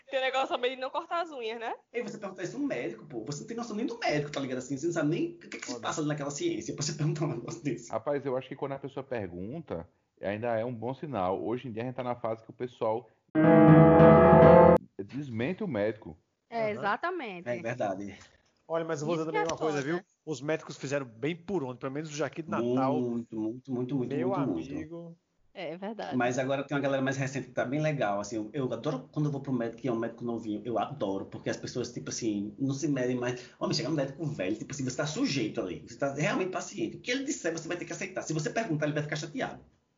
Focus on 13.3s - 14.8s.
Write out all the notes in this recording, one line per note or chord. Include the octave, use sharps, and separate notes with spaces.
D#3
E3
D#3
E2 E3
F3
E2 E3
F#3
F3
E3
F2 F3
F3